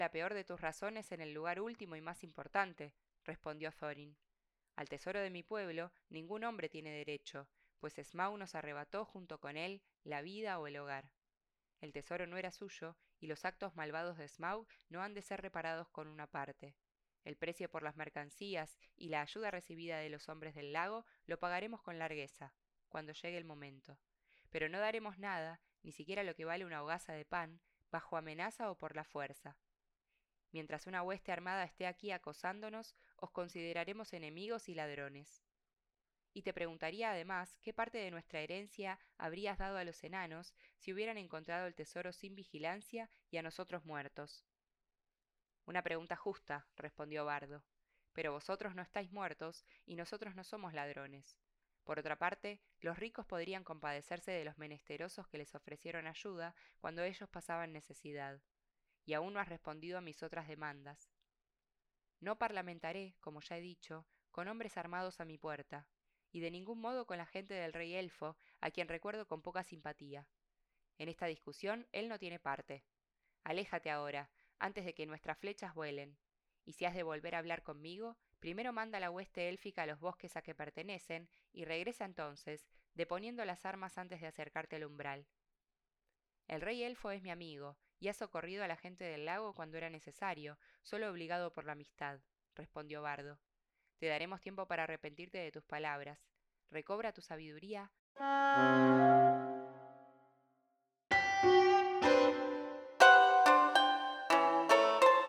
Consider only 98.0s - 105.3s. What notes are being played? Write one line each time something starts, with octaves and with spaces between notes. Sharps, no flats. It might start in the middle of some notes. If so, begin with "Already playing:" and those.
C#4
C3 C4
F5
G4 B6
F#4
C4 D4 B4 C5
G4 B4 C5 F#5
D4 C5
G5
E3 C#4
A3 A4 A#4 C#5
C5 A5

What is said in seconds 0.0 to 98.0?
la peor de tus razones en el lugar último y más importante, respondió Thorin. Al tesoro de mi pueblo ningún hombre tiene derecho, pues Smaug nos arrebató junto con él la vida o el hogar. El tesoro no era suyo, y los actos malvados de Smaug no han de ser reparados con una parte. El precio por las mercancías y la ayuda recibida de los hombres del lago lo pagaremos con largueza, cuando llegue el momento. Pero no daremos nada, ni siquiera lo que vale una hogaza de pan, bajo amenaza o por la fuerza. Mientras una hueste armada esté aquí acosándonos, os consideraremos enemigos y ladrones y te preguntaría además qué parte de nuestra herencia habrías dado a los enanos si hubieran encontrado el tesoro sin vigilancia y a nosotros muertos. Una pregunta justa, respondió Bardo. Pero vosotros no estáis muertos y nosotros no somos ladrones. Por otra parte, los ricos podrían compadecerse de los menesterosos que les ofrecieron ayuda cuando ellos pasaban necesidad. Y aún no has respondido a mis otras demandas. No parlamentaré, como ya he dicho, con hombres armados a mi puerta, y de ningún modo con la gente del rey elfo, a quien recuerdo con poca simpatía. En esta discusión él no tiene parte. Aléjate ahora, antes de que nuestras flechas vuelen. Y si has de volver a hablar conmigo, primero manda la hueste élfica a los bosques a que pertenecen, y regresa entonces, deponiendo las armas antes de acercarte al umbral. El rey elfo es mi amigo, y ha socorrido a la gente del lago cuando era necesario, solo obligado por la amistad, respondió Bardo. Te daremos tiempo para arrepentirte de tus palabras. Recobra tu sabiduría